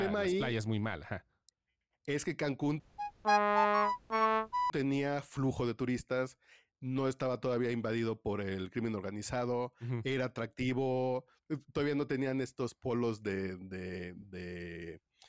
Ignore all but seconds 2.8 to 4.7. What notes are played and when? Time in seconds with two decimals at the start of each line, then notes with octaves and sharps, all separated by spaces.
2.99 G#5
3.27 G#3 G#5
3.56 A5
3.73 C#6
3.84 B5
4.11 A3 C#6
4.53 B5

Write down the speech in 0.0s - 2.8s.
tema las ahí- playas muy mal. ajá. Es que Cancún